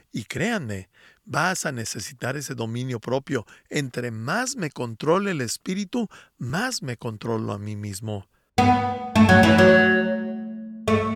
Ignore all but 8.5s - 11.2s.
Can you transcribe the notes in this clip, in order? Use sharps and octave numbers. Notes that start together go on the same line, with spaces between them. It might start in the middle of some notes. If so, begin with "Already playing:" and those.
B3
A3
F#3
E3
F#3
A3